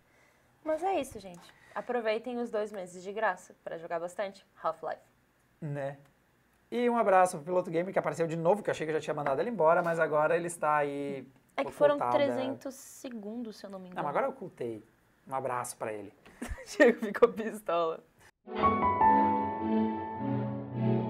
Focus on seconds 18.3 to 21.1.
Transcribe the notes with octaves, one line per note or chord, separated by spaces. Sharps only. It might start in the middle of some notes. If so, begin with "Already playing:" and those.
G#3 B3 F#4 A4
C#6
B5
G#3 C#4 E4 B4 A5
A3 E4 A4
B2 G#3 C#4
B2 F#3 A3 E4 G#4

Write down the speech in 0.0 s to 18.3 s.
Mas é isso, gente. Aproveitem os dois meses de graça para jogar bastante Half-Life. Né? E um abraço pro Piloto Gamer que apareceu de novo, que eu achei que eu já tinha mandado ele embora, mas agora ele está aí é que foram ocultada. 300 segundos, se eu não me engano. Não, agora eu ocultei. Um abraço para ele. Diego ficou pistola.